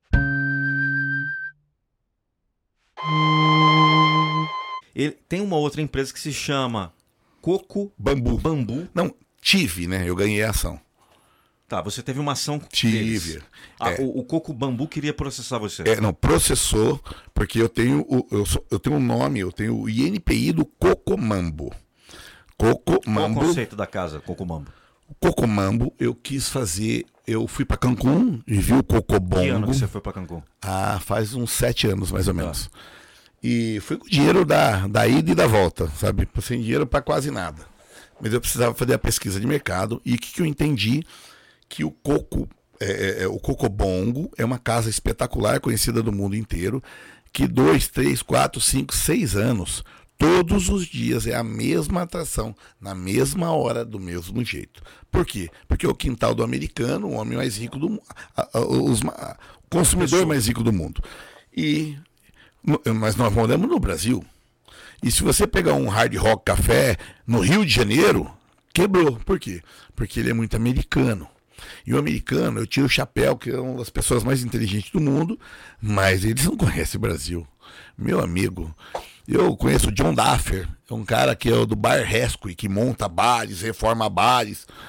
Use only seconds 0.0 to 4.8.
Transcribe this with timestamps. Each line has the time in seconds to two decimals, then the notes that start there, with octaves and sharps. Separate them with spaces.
0.13 C#3 G6
3.03 D#3 C6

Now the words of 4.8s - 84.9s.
Ele tem uma outra empresa que se chama Coco Bambu. Bambu. Não, tive, né? Eu ganhei a ação. Tá, você teve uma ação Tive. deles. Ah, É. o, o Coco Bambu queria processar você. É, não, processou, porque eu tenho o, eu, sou- eu tenho um nome, eu tenho o INPI do Cocomambo. Qual o Cocomambo. conceito da casa, Coco Mambo? O Cocomambo, eu quis fazer. Eu fui para Cancún e vi o Que ano Cocobongo. que você foi pra Cancún? Ah, faz uns sete anos, mais ou Tá. menos. E fui com o dinheiro da, da ida e da volta, sabe? Sem dinheiro para quase nada. Mas eu precisava fazer a pesquisa de mercado e o que, que eu entendi? Que o coco, é, é, é, o Cocobongo é uma casa espetacular, conhecida do mundo inteiro, que dois, três, quatro, cinco, seis anos, todos os dias é a mesma atração, na mesma hora, do mesmo jeito. Por quê? Porque o quintal do americano, o homem mais rico do mundo, o consumidor mais rico do mundo. E mas nós moramos no Brasil. E se você pegar um hard rock café no Rio de Janeiro, quebrou. Por quê? Porque ele é muito americano. E o americano, eu tiro o chapéu, que é uma das pessoas mais inteligentes do mundo, mas eles não conhecem o Brasil. Meu amigo, eu conheço o John Daffer, é um cara que é do Bar Rescue, que monta bares, reforma bares,